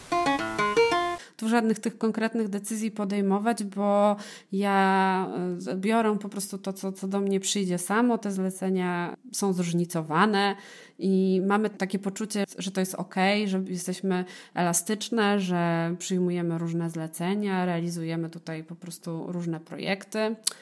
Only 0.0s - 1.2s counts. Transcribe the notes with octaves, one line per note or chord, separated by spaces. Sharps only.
F4
C#4
A2
G#3
A#4
F4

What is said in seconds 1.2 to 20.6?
tu żadnych tych konkretnych decyzji podejmować, bo ja e, biorę po prostu to, co, co do mnie przyjdzie samo. Te zlecenia są zróżnicowane i mamy takie poczucie, że to jest ok, że jesteśmy elastyczne, że przyjmujemy różne zlecenia, realizujemy tutaj po prostu różne projekty.